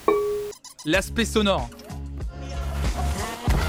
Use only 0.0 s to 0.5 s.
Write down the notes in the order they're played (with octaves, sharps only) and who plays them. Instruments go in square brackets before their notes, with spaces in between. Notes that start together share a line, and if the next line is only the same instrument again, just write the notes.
[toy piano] G#4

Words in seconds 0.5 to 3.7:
l'aspect sonore